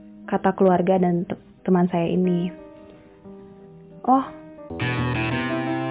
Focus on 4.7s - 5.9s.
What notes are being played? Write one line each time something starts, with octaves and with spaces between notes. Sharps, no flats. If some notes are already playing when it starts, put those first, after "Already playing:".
Already playing: E2
E1 B2
E1
A2 E4
C3 B3
E4
E4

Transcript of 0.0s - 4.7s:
Kata keluarga dan te teman saya ini. Oh,